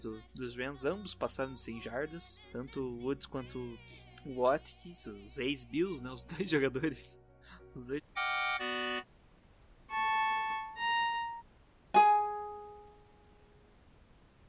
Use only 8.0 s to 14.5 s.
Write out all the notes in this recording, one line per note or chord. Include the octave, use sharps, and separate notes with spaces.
D#5 F#5 G5 D6 F6
B3 F#4 D5
A5 C#6
A#5
G#4 G#5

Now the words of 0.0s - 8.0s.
do, dos Rams, ambos passaram de 100 jardas. Tanto o Woods quanto o Watkins, os ex-Bills, né? Os dois jogadores. Os dois